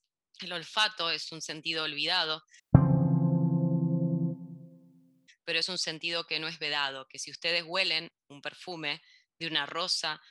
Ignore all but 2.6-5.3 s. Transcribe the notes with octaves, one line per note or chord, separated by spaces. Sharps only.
C#3 E3 F3 C4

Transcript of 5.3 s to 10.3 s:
pero es un sentido que no es vedado, que si ustedes huelen un perfume de una rosa